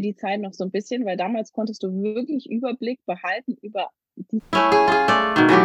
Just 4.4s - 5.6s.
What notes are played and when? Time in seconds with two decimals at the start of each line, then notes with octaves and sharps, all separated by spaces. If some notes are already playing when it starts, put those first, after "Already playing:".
4.53 A3 C#4 E4
4.72 G#4
4.88 F4 G#4
5.08 A3 D5
5.36 B2 D#3
5.49 E3 F#3 A3 G4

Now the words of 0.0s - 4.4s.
die Zeit noch so ein bisschen, weil damals konntest du wirklich Überblick behalten über die